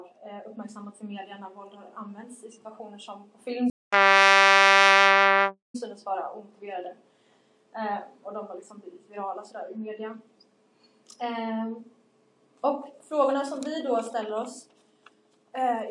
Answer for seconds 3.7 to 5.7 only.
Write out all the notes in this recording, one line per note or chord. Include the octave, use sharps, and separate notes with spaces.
G3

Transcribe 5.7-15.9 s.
synes vara omotiverade. Eh, och de har liksom blivit virala sådär i media. Ehm, och frågorna som vi då ställer oss eh,